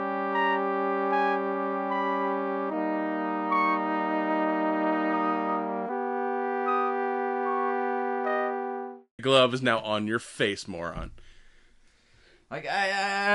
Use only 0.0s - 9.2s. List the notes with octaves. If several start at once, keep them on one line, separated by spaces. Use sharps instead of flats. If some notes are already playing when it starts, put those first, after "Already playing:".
Already playing: G3 C#4 G4
A#5
G#5
B5
G3 A#3 D#4
C#6
D#6
B3 G4
D#6
C#6
D#5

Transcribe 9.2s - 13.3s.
glove is now on your face, moron. Like I,